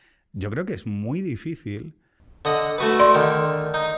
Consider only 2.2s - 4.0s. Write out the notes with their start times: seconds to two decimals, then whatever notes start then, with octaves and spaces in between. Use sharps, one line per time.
2.45 D3 D#5 F#5
2.78 A3 F#4 B4
2.99 D5 C6
3.15 D3 D#3
3.74 D#4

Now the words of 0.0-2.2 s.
yo creo que es muy difícil